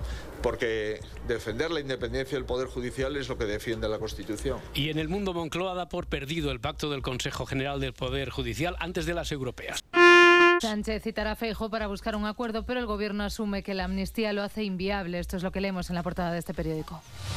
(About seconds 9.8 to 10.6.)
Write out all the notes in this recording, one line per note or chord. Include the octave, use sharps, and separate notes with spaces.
F4